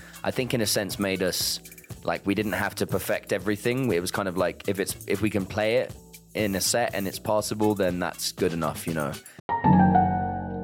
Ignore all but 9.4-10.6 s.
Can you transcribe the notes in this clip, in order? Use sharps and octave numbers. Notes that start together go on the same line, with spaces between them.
A#5
F#1 F#2 D#3 A5
G#5
G5
F#5